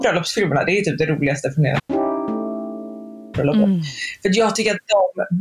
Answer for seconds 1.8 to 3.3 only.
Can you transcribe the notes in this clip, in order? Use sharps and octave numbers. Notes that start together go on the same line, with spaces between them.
C#4 D#4 E4 G4
A3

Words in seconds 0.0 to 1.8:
bröllopsfilmerna, det är typ det roligaste från hela